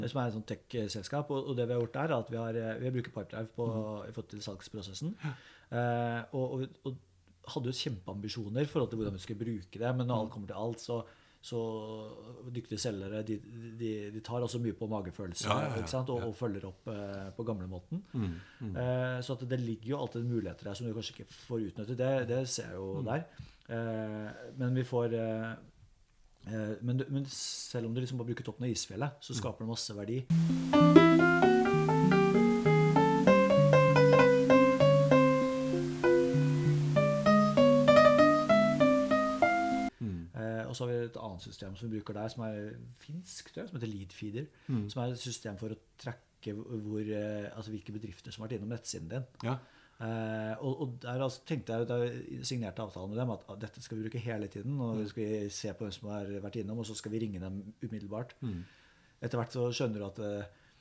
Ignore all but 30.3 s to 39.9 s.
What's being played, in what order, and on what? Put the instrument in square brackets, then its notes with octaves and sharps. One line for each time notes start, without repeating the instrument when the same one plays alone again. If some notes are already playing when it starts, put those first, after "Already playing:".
Already playing: [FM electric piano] E3
C4
[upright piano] D4
[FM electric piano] E3
[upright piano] E4
[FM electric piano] C4
[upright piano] F4
[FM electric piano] A#3 [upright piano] F#4
[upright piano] G4
[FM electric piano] D#3
[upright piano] A4
[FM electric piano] F#3
[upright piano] G4
[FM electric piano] A#3 [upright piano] G#4
[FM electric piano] D#3 [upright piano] G#4
[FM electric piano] C#4 [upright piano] A4
[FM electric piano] G3 [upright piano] C5
[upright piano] C#5
[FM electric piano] D3
[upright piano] C5
[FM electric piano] D3
[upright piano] B4
C5
[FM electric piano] C4 [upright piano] B4
[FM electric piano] C4 [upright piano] C5
[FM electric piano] D3 [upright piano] C#5
[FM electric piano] C4 [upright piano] C5
[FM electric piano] C4
F4
[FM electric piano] F4 [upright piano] B4
[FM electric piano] D3
D3
[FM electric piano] G#3 [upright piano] D5
[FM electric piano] G#3 [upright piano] D#5
[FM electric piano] B3 [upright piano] C#5
[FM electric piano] B3 [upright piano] D5
[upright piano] D#5
D5
[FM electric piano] D4 [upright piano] D#5
[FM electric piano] G#3 [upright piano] E5
[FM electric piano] C4 [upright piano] D5
[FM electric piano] C4 [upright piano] D#5
[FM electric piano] E4 [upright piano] F5
[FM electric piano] C4